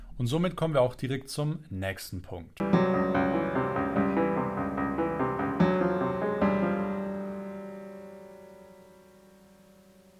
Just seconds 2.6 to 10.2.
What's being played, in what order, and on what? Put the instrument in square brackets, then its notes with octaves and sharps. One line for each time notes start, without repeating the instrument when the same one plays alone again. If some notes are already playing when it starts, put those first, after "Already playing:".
Already playing: [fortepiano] C#2 E3 [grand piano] G3
[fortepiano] C3 [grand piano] F#3
[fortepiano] C#2
C#2
E3
C3
C#2
[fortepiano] C#2 [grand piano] G3
[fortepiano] E3
C3
C#2
C#2
E3
C3
C#2
[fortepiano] D2 [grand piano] F#3
[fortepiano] F3
C3
G#3
[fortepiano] D2 [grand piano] G3
[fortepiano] F3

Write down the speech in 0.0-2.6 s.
Und somit kommen wir auch direkt zum nächsten Punkt.